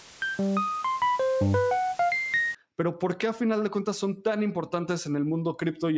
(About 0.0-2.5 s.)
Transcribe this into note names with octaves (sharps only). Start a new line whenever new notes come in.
G6
G3
D#6
C6
B5
C5
G2
B4
F#5
F5
C7
A#6